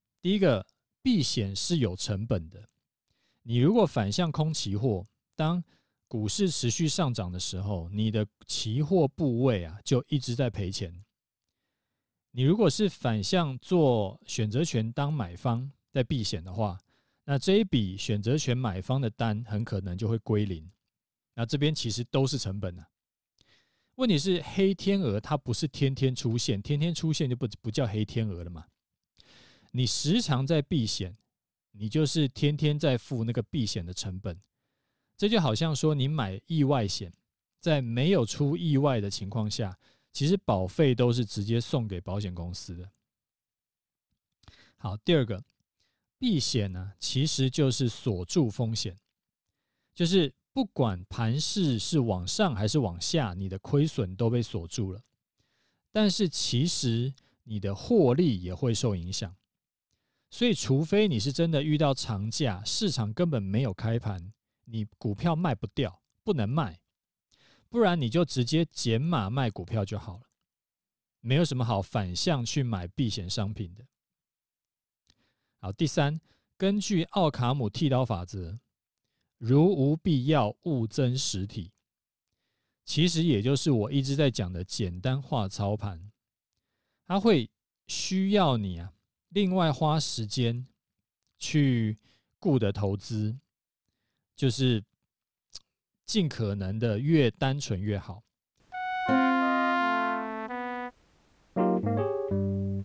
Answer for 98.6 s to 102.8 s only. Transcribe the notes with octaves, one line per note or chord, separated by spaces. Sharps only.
F#5
C4 F4
D#5
A3
B3
F#3 A#3 D#4 F4 G4 A#4
G#2 A#3
G4 G#4 C#5
G2 G3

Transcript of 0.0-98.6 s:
第一个，避险是有成本的。你如果反向空期货，当股市持续上涨的时候，你的期货部位啊就一直在赔钱。你如果是反向做选择权当买方在避险的话，那这一笔选择权买方的单很可能就会归零。那这边其实都是成本啊。问题是黑天鹅它不是天天出现，天天出现就不不叫黑天鹅了嘛？你时常在避险。你就是天天在付那个避险的成本，这就好像说你买意外险，在没有出意外的情况下，其实保费都是直接送给保险公司的。好，第二个避险呢，其实就是锁住风险，就是不管盘势是往上还是往下，你的亏损都被锁住了，但是其实你的获利也会受影响。所以，除非你是真的遇到长假，市场根本没有开盘，你股票卖不掉，不能卖，不然你就直接减码卖股票就好了。没有什么好反向去买避险商品的。好，第三，根据奥卡姆剃刀法则，如无必要，勿增实体。其实也就是我一直在讲的简单化操盘，它会需要你啊，另外花时间去顾的投资，就是尽可能的越单纯越好，